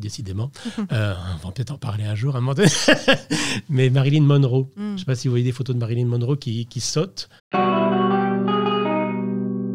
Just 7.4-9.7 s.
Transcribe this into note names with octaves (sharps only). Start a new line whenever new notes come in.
B2 G3 F#4
E4
F#4
G4
G#4
G#4
D#4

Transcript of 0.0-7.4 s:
décidément. Euh, on va peut-être en parler un jour, à un moment donné. mais Marilyn Monroe. Mm. Je ne sais pas si vous voyez des photos de Marilyn Monroe qui, qui saute.